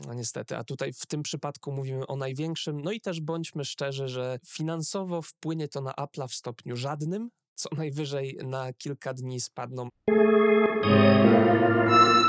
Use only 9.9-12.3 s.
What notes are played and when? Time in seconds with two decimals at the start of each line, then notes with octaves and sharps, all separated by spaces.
10.08 A3 G#4
10.83 G#2 C3 C#5 D#6
11.24 A2 A#3 F4
11.89 E6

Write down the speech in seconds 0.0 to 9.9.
No niestety, a tutaj w tym przypadku mówimy o największym, no i też bądźmy szczerzy, że finansowo wpłynie to na Apple'a w stopniu żadnym, co najwyżej na kilka dni spadną